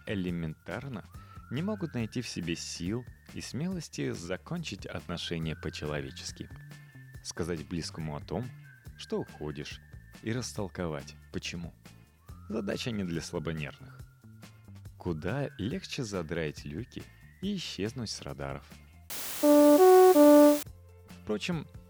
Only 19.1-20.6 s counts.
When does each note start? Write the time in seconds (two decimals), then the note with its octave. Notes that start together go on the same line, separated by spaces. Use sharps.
19.43 D4
19.78 F#4
20.15 D4